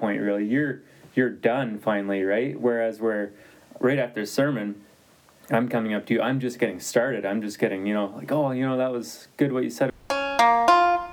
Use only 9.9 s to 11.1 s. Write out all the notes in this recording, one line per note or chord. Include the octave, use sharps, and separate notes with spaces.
C#4
A#3
F4